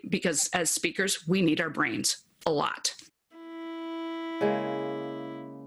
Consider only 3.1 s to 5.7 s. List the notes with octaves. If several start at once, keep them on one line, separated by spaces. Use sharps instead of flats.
E4
C#3 G#3 A#3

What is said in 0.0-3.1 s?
Because as speakers, we need our brains a lot.